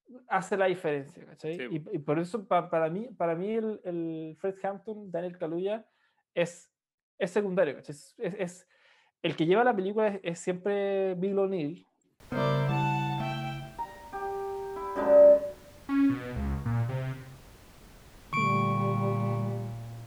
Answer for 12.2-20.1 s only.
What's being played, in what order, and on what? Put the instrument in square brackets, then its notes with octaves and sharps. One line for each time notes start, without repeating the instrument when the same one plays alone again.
[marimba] C#3 [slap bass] G3 B3 [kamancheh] E4 A#4 [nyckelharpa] C5 D5
[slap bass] G3 [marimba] E4 [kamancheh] F#5 [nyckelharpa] A5
[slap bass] A3 [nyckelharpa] E5 [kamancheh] G5
[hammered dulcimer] A#5
G4
E4
F#2 D3 G#3
[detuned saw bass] C#4
B2
C#2
A#2
C3
[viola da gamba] A#2 [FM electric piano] D3 A3 [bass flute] G3 [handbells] C#6 D7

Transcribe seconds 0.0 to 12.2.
hace la diferencia, ¿cachai? Y, y, por eso para mí, para mí el, el Fred Hampton, Daniel Kaluuya, es es secundario, es, es, el que lleva la película es, siempre Bill O'Neill,